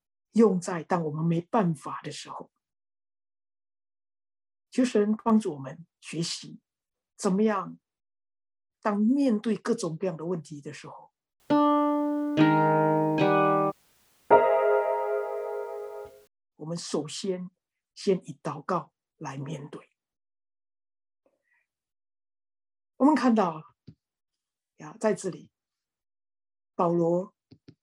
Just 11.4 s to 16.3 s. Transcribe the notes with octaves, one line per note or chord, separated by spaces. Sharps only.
D4
D#3 G#3 A#4
G3 F#5 G#5
G#4 A#4 C5 D#5 E5 A#5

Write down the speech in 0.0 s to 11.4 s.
用在当我们没办法的时候，求神帮助我们学习怎么样。当面对各种各样的问题的时候，